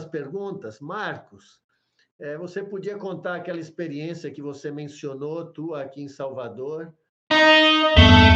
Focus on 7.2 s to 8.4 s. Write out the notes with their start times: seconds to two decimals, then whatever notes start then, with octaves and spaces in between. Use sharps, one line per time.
7.31 D#4
7.97 E2 G2 A3 B3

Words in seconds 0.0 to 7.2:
as perguntas, Marcos, é, você podia contar aquela experiência que você mencionou, tu aqui em Salvador,